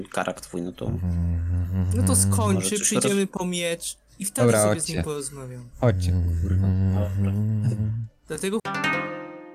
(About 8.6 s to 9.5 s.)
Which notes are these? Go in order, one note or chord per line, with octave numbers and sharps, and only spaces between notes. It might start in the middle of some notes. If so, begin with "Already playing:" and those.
G3
D4
D#4
F3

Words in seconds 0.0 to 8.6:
karak twój, no to No to Może skończy, przyjdziemy po miecz i wtedy Dobra, sobie z nim porozmawiam. Chodźcie, kurwa. Dlatego